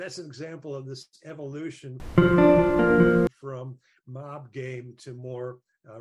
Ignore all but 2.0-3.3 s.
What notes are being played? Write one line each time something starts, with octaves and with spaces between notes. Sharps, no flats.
F3
D4
F3
A#3
F3